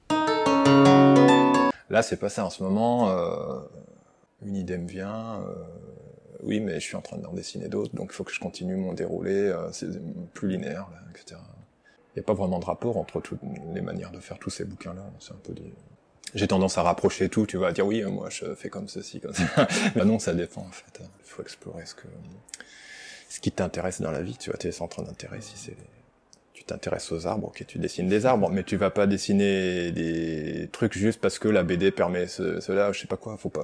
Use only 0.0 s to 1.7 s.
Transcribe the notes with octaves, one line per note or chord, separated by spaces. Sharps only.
D#4
A4
C#4
C#3
F#3
B3
A5
C#5